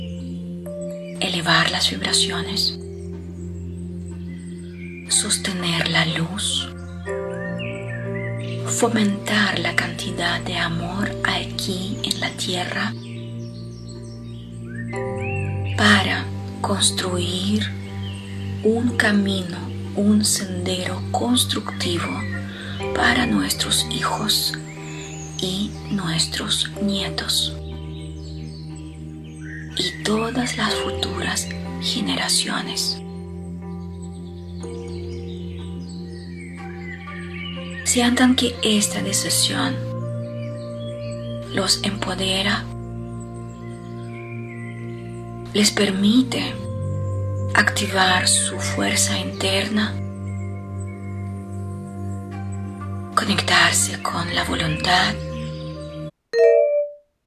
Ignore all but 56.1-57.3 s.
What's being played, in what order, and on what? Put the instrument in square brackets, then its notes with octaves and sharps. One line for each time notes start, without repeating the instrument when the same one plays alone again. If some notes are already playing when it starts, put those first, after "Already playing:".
[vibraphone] A#4
E5
D5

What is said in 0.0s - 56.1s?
Elevar las vibraciones. Sostener la luz. Fomentar la cantidad de amor aquí en la tierra para construir un camino, un sendero constructivo para nuestros hijos y nuestros nietos y todas las futuras generaciones. Sientan que esta decisión los empodera les permite activar su fuerza interna, conectarse con la voluntad,